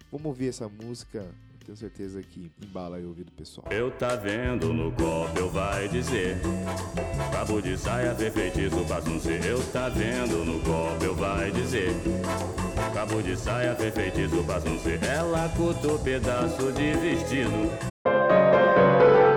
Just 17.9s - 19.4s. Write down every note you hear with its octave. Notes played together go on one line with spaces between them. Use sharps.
C#2 C5 D5
C#3 F#3 C#5 D#5
C#2 C5 D5
C#3 F#3 B4 C#5
C#2 A4 B4
G4 A4